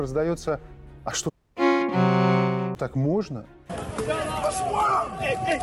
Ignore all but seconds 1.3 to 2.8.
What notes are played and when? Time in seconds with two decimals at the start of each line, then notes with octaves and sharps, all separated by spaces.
1.58 C#4 F4
1.92 C3 F#3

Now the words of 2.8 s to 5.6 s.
так можно?»